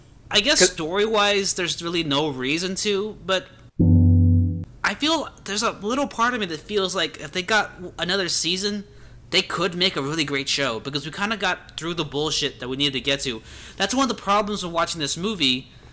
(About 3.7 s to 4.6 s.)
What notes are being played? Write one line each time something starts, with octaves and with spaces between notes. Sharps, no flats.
F#2 E3 B3 D4